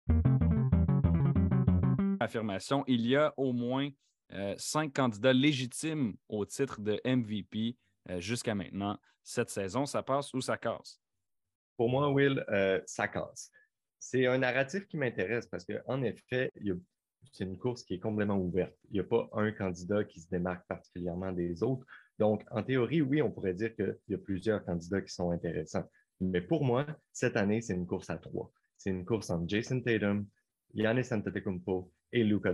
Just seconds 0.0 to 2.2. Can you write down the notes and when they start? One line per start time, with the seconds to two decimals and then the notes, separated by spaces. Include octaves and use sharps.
0.09 E2 A#3
0.25 C3 A3
0.40 E2 A#3
0.51 A3
0.56 C3
0.72 E2 G3
0.88 C#3 F#3
1.04 E2 F3
1.14 E3
1.20 C#3
1.25 F3
1.35 F2 G3
1.51 C3 F#3
1.67 F2 F#3
1.83 C3 F#3
1.99 G3